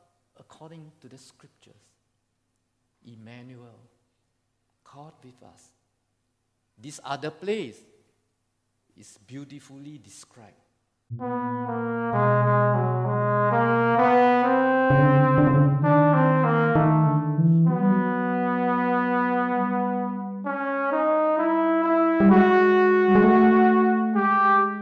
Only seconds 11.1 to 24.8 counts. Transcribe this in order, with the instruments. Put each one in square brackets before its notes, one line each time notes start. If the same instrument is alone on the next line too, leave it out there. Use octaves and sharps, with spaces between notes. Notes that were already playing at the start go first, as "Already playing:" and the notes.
Already playing: [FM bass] A#2
[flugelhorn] B3
A#3
[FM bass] B2 [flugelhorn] G#3
[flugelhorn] G#3
F#3
G#3
A#3
[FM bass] D3
[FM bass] C#3 [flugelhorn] B3
[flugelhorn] C4
[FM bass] C#3
D3
C#3
D3
C#3
D3
C#3
D3
C#3
[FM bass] D#3 [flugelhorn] D4
[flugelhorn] C4
A#3
[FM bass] D#3 [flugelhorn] A3
[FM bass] D3
E3
[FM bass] F#3 [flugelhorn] B3
[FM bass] G3
F#3
G3
[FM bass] G#3 [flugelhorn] C#4
[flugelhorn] D#4
[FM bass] G3 [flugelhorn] E4
[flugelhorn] E4
[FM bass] G3
[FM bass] G#3 [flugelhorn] F#4
[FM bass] G3
G#3
A3
[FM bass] G#3 [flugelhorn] G4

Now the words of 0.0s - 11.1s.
according to the scriptures. Emmanuel, God with us. This other place is beautifully described